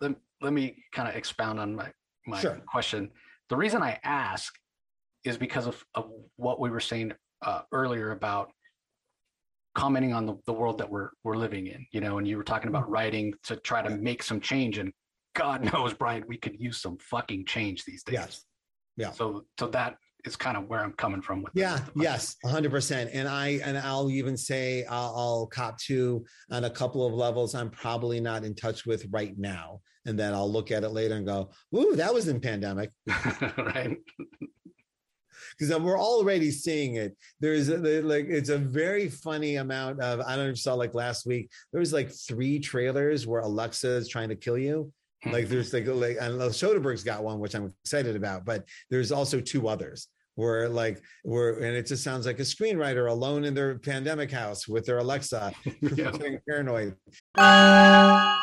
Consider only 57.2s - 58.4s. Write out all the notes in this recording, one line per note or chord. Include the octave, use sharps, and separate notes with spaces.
G3 G5 G#5 C#6 D#6 F#6 G#6 F7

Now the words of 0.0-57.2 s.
let, let me kind of expound on my my Sure. question. The reason I ask is because of, of what we were saying uh, earlier about commenting on the, the world that we're we're living in. You know, and you were talking Mm-hmm. about writing to try to make some change, and God knows, Brian, we could use some fucking change these days. yes. Yeah. So so that is kind of where I'm coming from with Yeah, the- yes, hundred percent. And I and I'll even say I'll, I'll cop to on a couple of levels. I'm probably not in touch with right now, and then I'll look at it later and go, "Ooh, that was in pandemic," right. because we're already seeing it. There's a, like it's a very funny amount of. I don't know if you saw like last week. There was like three trailers where Alexa is trying to kill you. Hmm. Like there's like like and Soderbergh's got one which I'm excited about, but there's also two others where like where and it just sounds like a screenwriter alone in their pandemic house with their Alexa Yeah. paranoid.